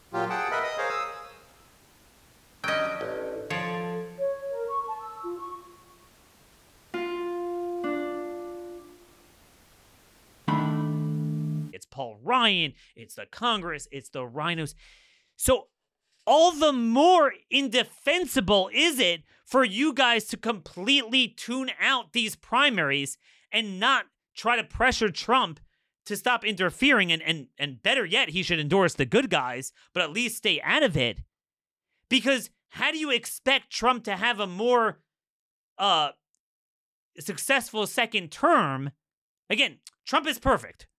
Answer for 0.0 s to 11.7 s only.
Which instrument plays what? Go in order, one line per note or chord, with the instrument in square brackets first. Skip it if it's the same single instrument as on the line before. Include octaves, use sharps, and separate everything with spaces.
[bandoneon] A#2 F#3 F4 G4
G#4 F#5 G5 A5
A#4 B4 D#5 E5 B5
D#5 D#6
G#4 A#4 C5 C#5 F5
D#6 E6
[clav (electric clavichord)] F#3 G3 C#4 [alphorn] D4 [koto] D#5 G5
[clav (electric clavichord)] A1
[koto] F3 [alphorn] A4 [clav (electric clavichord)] C#5 D5
[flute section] C#5
A#4
C#6
A5
E6
F4
C#6
[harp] F4
D4
[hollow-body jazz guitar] D#3 A3 D4 B5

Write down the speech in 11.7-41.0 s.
It's Paul Ryan, it's the Congress, it's the RINOs. So all the more indefensible is it for you guys to completely tune out these primaries and not try to pressure Trump to stop interfering and and and better yet he should endorse the good guys but at least stay out of it. Because how do you expect Trump to have a more uh successful second term? Again Trump is perfect.